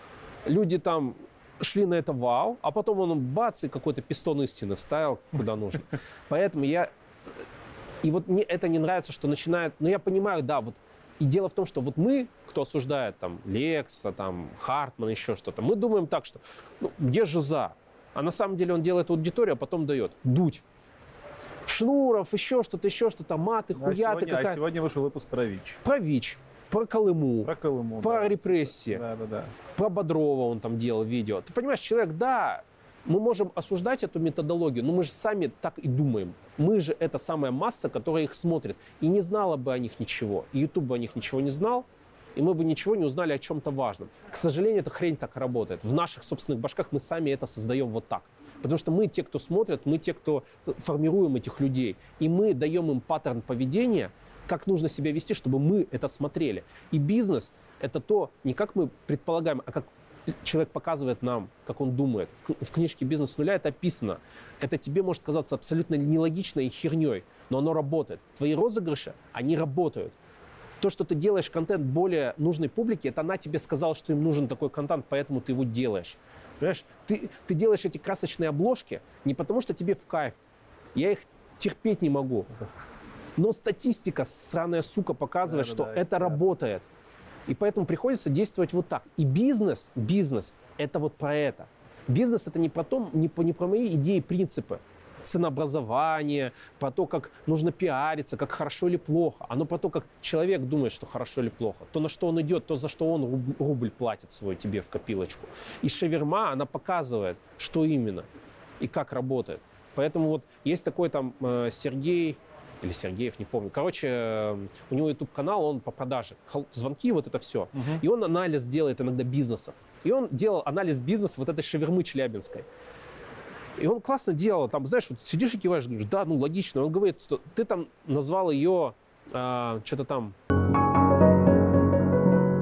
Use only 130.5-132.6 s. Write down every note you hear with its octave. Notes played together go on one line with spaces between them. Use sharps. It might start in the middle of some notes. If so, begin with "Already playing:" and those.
Already playing: F#1 F#3 C#6 F#6
F#1
G#5 C#6
F#2 G#5 C#6
C#5
F#3 B4 D#5
F#1 C#5
F#1 C#5
C#5
F#2
B4
F#3
B4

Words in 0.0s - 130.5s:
люди там шли на это вау, а потом он бац, и какой-то пистон истины вставил куда нужно. Поэтому я... И вот мне это не нравится, что начинает... Но я понимаю, да, вот и дело в том, что вот мы, кто осуждает там Лекса, там Хартман, еще что-то, мы думаем так, что ну, где же за? А на самом деле он делает аудиторию, а потом дает. Дуть. Шнуров, еще что-то, еще что-то, маты, хуяты. А сегодня, а сегодня вышел выпуск про ВИЧ. Про ВИЧ, про Колыму, про, Колыму, про да. репрессии, да, да, да. про Бодрова он там делал видео. Ты понимаешь, человек, да, Мы можем осуждать эту методологию, но мы же сами так и думаем. Мы же это самая масса, которая их смотрит. И не знала бы о них ничего. И YouTube бы о них ничего не знал, и мы бы ничего не узнали о чем-то важном. К сожалению, эта хрень так работает. В наших собственных башках мы сами это создаем вот так. Потому что мы те, кто смотрят, мы те, кто формируем этих людей. И мы даем им паттерн поведения, как нужно себя вести, чтобы мы это смотрели. И бизнес— это то, не как мы предполагаем, а как человек показывает нам, как он думает. В, в книжке «Бизнес с нуля» это описано. Это тебе может казаться абсолютно нелогичной херней, но оно работает. Твои розыгрыши, они работают. То, что ты делаешь контент более нужной публике, это она тебе сказала, что им нужен такой контент, поэтому ты его делаешь. Понимаешь? Ты, ты делаешь эти красочные обложки не потому, что тебе в кайф. Я их терпеть не могу. Но статистика, сраная сука, показывает, да, что да, это да. работает. И поэтому приходится действовать вот так. И бизнес, бизнес, это вот про это. Бизнес это не про, то, не, не про мои идеи, принципы ценообразование, про то, как нужно пиариться, как хорошо или плохо. Оно про то, как человек думает, что хорошо или плохо. То, на что он идет, то, за что он рубль платит свой тебе в копилочку. И шаверма, она показывает, что именно и как работает. Поэтому вот есть такой там э, Сергей, или Сергеев, не помню. Короче, э, у него YouTube канал, он по продаже. Звонки, вот это все. Угу. И он анализ делает иногда бизнесов. И он делал анализ бизнеса вот этой шавермы челябинской. И он классно делал, там, знаешь, вот сидишь и киваешь, говоришь, да, ну логично. Он говорит, что ты там назвал ее а, что-то там,